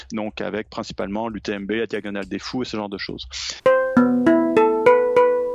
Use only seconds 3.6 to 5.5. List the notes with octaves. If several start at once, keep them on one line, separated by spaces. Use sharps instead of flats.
C5
B3
E4
A4
B4
B4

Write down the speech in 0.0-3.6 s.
Donc, avec principalement l'UTMB, la diagonale des fous et ce genre de choses.